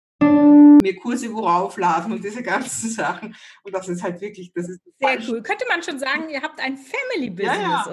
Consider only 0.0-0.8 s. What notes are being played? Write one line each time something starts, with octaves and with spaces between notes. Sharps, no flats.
D4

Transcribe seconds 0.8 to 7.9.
mir Kurse worauf laden und diese ganzen Sachen. Und das ist halt wirklich, das ist sehr cool. Könnte man schon sagen, ihr habt ein Family-Business, ja, ja.